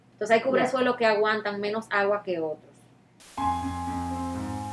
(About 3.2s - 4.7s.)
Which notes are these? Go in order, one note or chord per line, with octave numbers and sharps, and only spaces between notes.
F2 G#5 C6
F2
F2
C4
G#2